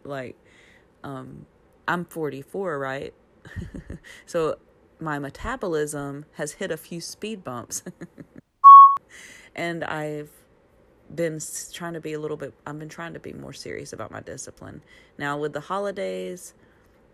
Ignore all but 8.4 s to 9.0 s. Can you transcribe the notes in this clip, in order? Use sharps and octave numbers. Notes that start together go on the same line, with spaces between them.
C#6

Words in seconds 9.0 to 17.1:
and I've been trying to be a little bit I've been trying to be more serious about my discipline. Now with the holidays,